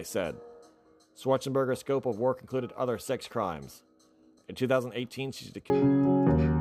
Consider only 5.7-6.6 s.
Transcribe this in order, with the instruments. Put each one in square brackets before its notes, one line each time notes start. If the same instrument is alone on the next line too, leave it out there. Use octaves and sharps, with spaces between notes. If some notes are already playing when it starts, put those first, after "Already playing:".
Already playing: [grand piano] C#3 F#3 G#4 G#5
C#3
F#3
D#2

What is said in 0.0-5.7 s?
said. Schwarzenberger's scope of work included other sex crimes. In 2018, she